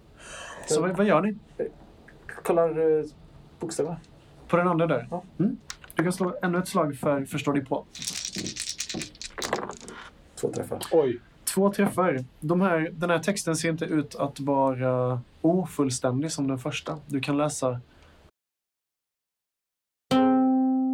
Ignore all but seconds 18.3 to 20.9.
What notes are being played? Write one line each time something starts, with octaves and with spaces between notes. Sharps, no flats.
C4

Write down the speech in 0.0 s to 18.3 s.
Så vad, vad gör ni? Kollar eh, bokstäverna. På den andra dörren? Ja. Mm. Du kan slå ännu ett slag för förstår dig på. Två träffar. Oj. Två träffar. De här, den här texten ser inte ut att vara ofullständig som den första. Du kan läsa